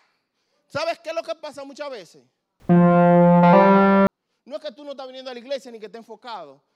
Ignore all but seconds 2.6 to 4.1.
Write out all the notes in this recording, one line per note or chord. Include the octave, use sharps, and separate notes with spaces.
F3
F3
G3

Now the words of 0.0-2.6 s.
¿Sabes qué es lo que pasa muchas veces?